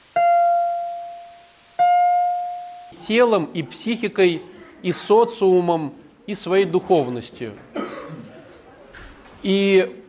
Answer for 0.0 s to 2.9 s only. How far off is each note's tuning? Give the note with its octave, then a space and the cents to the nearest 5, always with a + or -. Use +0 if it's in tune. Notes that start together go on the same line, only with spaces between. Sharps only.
F5 -15
F5 +30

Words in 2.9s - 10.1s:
телом, и психикой, и социумом, и своей духовностью. И